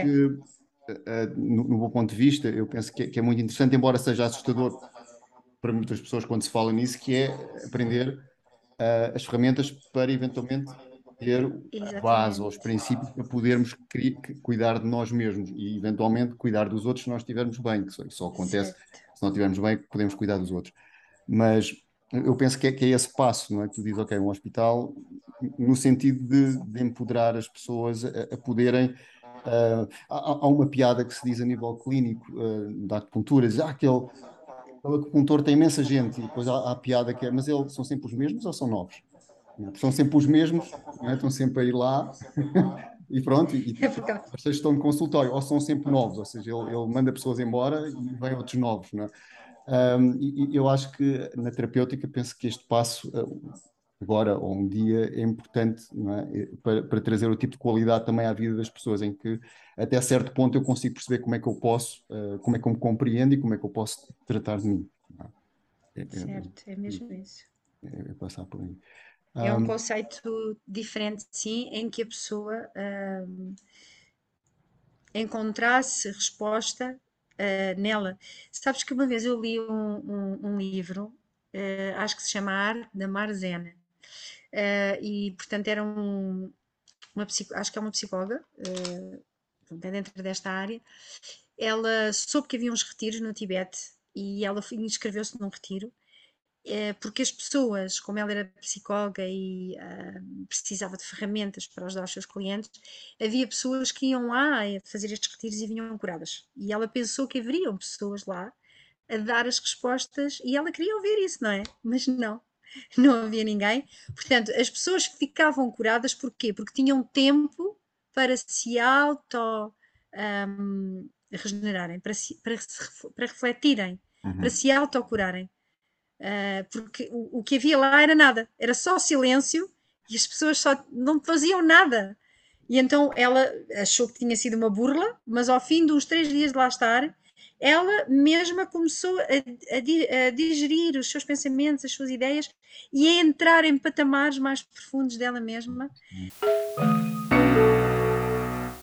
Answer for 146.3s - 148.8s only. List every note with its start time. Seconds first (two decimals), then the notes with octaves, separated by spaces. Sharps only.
146.42 G#4 E5
146.77 D3 E3 A3 D#6
147.31 B1 B2 F#3 C#4 D4 B4 C#7
147.56 A4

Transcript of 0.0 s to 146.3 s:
que, uh, no, no meu ponto de vista, eu penso que é, que é muito interessante, embora seja assustador para muitas pessoas quando se fala nisso, que é aprender uh, as ferramentas para eventualmente ter Exatamente. a base ou os princípios para podermos cuidar de nós mesmos e eventualmente cuidar dos outros se nós estivermos bem, que só, só acontece certo. se não estivermos bem, podemos cuidar dos outros. Mas eu penso que é, que é esse passo, não é? Que tu dizes, ok, um hospital, no sentido de, de empoderar as pessoas a, a poderem. Uh, há, há, uma piada que se diz a nível clínico uh, da acupuntura, diz, ah, aquele, aquele acupuntor tem imensa gente, e depois há, há a piada que é, mas eles são sempre os mesmos ou são novos? São sempre os mesmos, é? estão sempre a ir lá e pronto, e é as pessoas estão de consultório, ou são sempre novos, ou seja, ele, ele manda pessoas embora e vem outros novos. Não é? Um, e, eu acho que na terapêutica penso que este passo, uh, agora ou um dia, é importante é? Para, para, trazer o tipo de qualidade também à vida das pessoas, em que até certo ponto eu consigo perceber como é que eu posso, uh, como é que eu me compreendo e como é que eu posso tratar de mim. É? É, certo, é mesmo isso. É, passar por aí. É um conceito diferente, sim, em que a pessoa um, encontrasse resposta uh, nela. Sabes que uma vez eu li um, um, um livro, uh, acho que se chama Arte da Marzena, uh, e portanto era um, uma acho que é uma psicóloga, é dentro desta área. Ela soube que havia uns retiros no Tibete e ela inscreveu-se num retiro é, porque as pessoas, como ela era psicóloga e uh, precisava de ferramentas para ajudar os seus clientes, havia pessoas que iam lá fazer estes retiros e vinham curadas. E ela pensou que haveriam pessoas lá a dar as respostas e ela queria ouvir isso, não é? Mas não, não havia ninguém. Portanto, as pessoas ficavam curadas porquê? Porque tinham tempo para se auto um, regenerarem, para, se, para, para refletirem, uhum. para se autocurarem. Uh, porque o, o, que havia lá era nada, era só silêncio e as pessoas só não faziam nada. E então ela achou que tinha sido uma burla, mas ao fim dos três dias de lá estar, ela mesma começou a, a, a digerir os seus pensamentos, as suas ideias e a entrar em patamares mais profundos dela mesma.